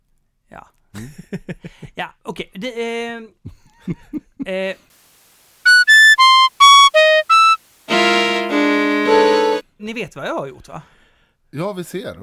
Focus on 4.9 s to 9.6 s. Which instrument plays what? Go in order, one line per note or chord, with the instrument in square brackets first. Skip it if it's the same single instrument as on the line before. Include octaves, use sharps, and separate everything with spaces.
[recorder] F#6
A6
C6
C#6
D#5
E6
[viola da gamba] G#3 E4 F4 [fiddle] A#4 E5
[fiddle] G#3 [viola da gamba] D4
[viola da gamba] D#4 B4 C#5 [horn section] A4